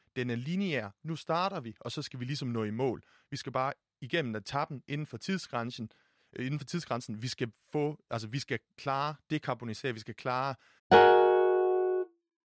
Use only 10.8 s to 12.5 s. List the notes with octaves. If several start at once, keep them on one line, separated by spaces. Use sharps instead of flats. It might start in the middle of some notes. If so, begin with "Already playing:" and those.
F#4 G#4 A#4 D#5 F#5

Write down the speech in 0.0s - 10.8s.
Den er lineær. Nu starter vi, og så skal vi ligesom nå i mål. Vi skal bare igennem etappen inden for tidsgrænsen. Øh, inden for tidsgrænsen. Vi skal få, altså, vi skal klare dekarbonisere, vi skal klare